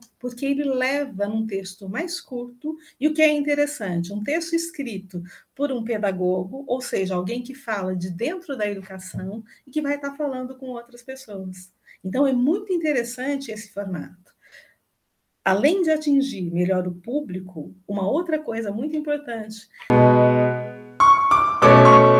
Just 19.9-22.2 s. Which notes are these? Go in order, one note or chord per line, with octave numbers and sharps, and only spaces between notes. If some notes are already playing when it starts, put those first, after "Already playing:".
Already playing: B2 G#3 B3
C#6
D6
B2 A3 C#4 D6
C#6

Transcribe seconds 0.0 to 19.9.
porque ele leva num texto mais curto, e o que é interessante, um texto escrito por um pedagogo, ou seja, alguém que fala de dentro da educação e que vai estar falando com outras pessoas. Então, é muito interessante esse formato. Além de atingir melhor o público, uma outra coisa muito importante